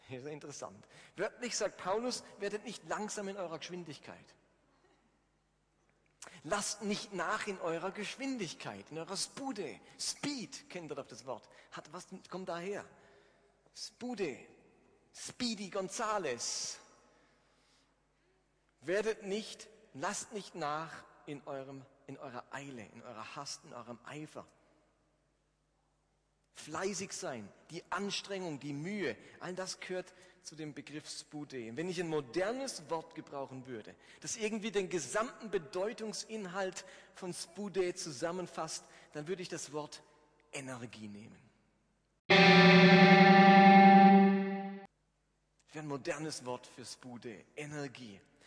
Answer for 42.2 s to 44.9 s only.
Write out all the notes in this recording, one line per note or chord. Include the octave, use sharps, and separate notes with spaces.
F#3 G3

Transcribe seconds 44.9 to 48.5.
Das wäre ein modernes Wort für Spude, Energie.